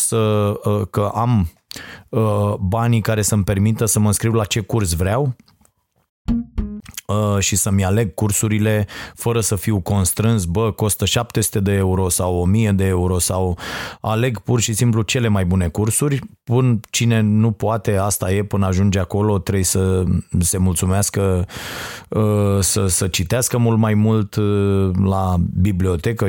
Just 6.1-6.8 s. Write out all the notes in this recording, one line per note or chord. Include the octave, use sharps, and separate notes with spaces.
A#3
G#3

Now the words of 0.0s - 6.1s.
să, uh, că am uh, banii care să-mi permită să mă înscriu la ce curs vreau Uh,